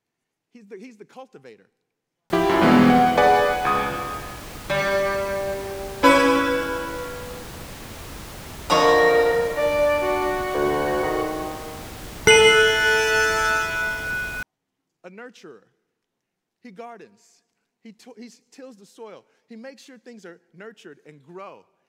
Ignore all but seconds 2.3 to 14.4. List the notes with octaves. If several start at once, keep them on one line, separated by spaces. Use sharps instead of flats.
F3 E4 G4
F#2 E4
G2 B2 E3 G#3 B3 C4
F#5
G#4 B4 D5 F#5 G#5
C#2 D#6
G3
C#4 E4 B4
F2 D3 A#4 A#5 C#6 D#6
D4 D5
F#4
D2
D#3
E4 A4 A5 F#6 C7 D#7 F#7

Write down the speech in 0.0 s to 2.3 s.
He's the, he's the cultivator,